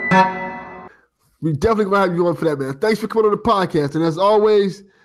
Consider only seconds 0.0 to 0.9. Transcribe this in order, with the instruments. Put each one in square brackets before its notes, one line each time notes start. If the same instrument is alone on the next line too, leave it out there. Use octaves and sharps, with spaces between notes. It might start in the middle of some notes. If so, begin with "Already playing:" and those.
Already playing: [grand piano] B6
[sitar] F#3